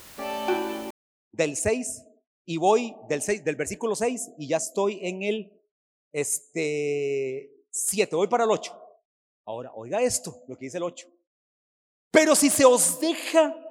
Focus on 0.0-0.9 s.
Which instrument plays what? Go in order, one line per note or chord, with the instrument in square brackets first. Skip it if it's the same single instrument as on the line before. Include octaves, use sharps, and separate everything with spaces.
[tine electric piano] A3 C#4 G4 [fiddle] A4 D5
[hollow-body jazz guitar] E4 G5 [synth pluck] F#4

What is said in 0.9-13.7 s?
del 6, y voy del, 6, del versículo 6 y ya estoy en el este, 7, voy para el 8. Ahora, oiga esto, lo que dice el 8. Pero si se os deja